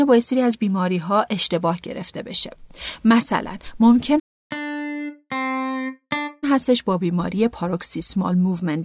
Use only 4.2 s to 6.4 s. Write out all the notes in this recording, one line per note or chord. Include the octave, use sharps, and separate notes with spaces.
D4
C4
D4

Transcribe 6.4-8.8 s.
هستش با بیماری paroxysmal movement